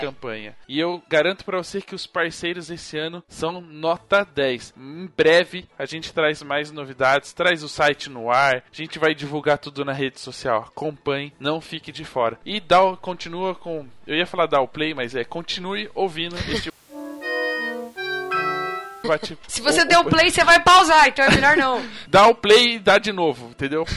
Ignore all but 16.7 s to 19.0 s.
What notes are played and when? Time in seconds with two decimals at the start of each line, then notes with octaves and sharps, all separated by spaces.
16.91 D4 E4 C#5
17.22 D#4 F4 B4 D#5
17.58 A#3
17.97 C#3 F#4 G5
18.31 D3 F3 E5 E6 G6 D#7
18.64 G4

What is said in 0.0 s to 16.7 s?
campanha. E eu garanto para você que os parceiros esse ano são nota 10. Em breve a gente traz mais novidades, traz o site no ar, a gente vai divulgar tudo na rede social. Acompanhe, não fique de fora. E dá, continua com, eu ia falar dar o play, mas é continue ouvindo este